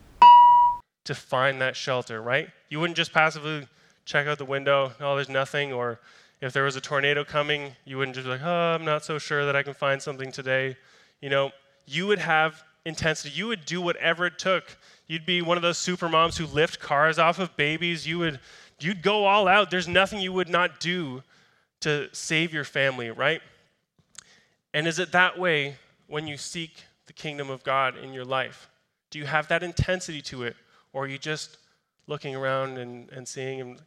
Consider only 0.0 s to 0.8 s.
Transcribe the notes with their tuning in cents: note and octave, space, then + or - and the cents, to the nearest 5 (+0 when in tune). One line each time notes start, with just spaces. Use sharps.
B5 -35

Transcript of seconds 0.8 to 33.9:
to find that shelter, right? You wouldn't just passively check out the window, oh, there's nothing, or if there was a tornado coming, you wouldn't just be like, oh, I'm not so sure that I can find something today. You know, you would have intensity. You would do whatever it took. You'd be one of those super moms who lift cars off of babies. You would you'd go all out. There's nothing you would not do to save your family, right? And is it that way when you seek the kingdom of God in your life? Do you have that intensity to it? Or are you just looking around and, and seeing him?